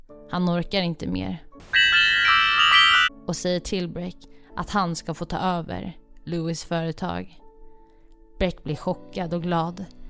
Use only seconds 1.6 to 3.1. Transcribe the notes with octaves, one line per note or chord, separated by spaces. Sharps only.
G6 G#6 A#6 B6 E7 F#7
F6 A6 E7 F#7 G7
D6 E6 G6 A#6 D7
D#6 F6 A6 F7 F#7
D6 B6 D7 G7
D6 F#6 B6